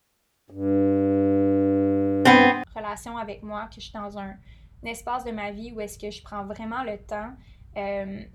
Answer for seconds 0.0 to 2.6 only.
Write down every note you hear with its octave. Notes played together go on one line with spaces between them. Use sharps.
G2
B3 C4